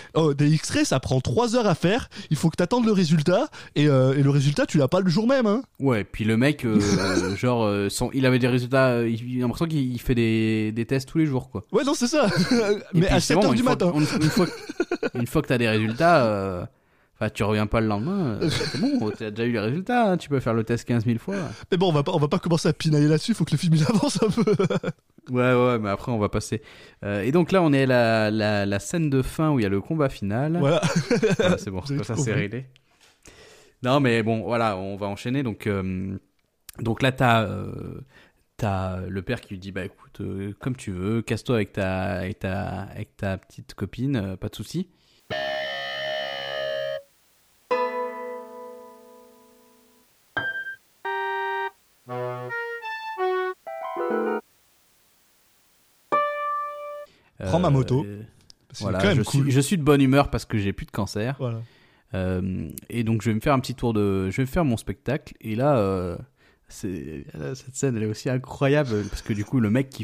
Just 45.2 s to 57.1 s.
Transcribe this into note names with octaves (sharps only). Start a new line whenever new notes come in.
C#5 D#5
A3 B3 B4
G6
G4 A#5
B2
A#4
A5
F#4
E5 G5
F#5 B5 C6
F4 G4 G#4 B4 E6
A3 D#4 A4 A#4 G5 F#6
G#4 F#5 A#5 F6
D5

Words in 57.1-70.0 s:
Prends ma moto. Euh, voilà, quand même je cool. suis je suis de bonne humeur parce que j'ai plus de cancer. Voilà. Euh, et donc je vais me faire un petit tour de, je vais me faire mon spectacle. Et là, euh, c'est euh, cette scène elle est aussi incroyable parce que du coup le mec qui